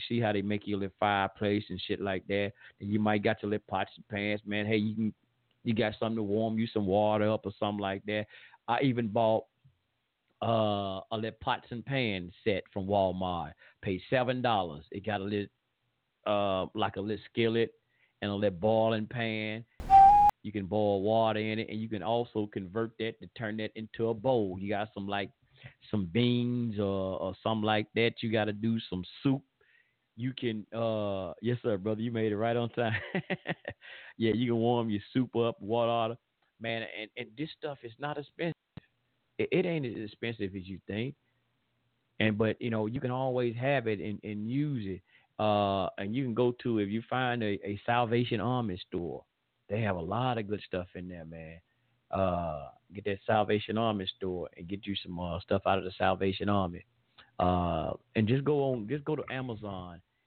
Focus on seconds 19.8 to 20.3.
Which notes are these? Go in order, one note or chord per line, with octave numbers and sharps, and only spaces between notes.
G5
G#5